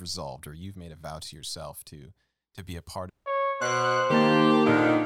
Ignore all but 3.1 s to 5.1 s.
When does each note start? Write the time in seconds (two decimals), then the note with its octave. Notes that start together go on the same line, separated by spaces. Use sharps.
3.26 C#5
3.61 B2 C5 F#6
4.10 D#3 A#3 G4 A5
4.66 A#2 D3 D#3 F3 D#4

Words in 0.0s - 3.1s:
resolved or you've made a vow to yourself to to be a part